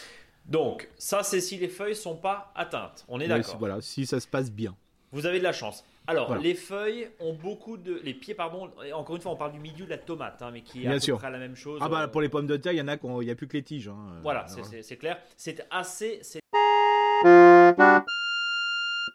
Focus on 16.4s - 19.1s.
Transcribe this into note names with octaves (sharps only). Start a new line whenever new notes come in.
G#4 A#5
F3 F4
G3 D4 F#4
F6